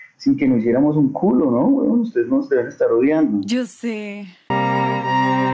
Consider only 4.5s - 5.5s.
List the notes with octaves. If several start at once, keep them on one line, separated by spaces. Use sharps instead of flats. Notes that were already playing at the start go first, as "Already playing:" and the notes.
Already playing: C3 G3 A#3 A#5
C3 G3 C4 A#5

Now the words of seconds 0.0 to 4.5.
sin que nos hiciéramos un culo, ¿no? Bueno, ustedes nos deben estar odiando. Yo sé.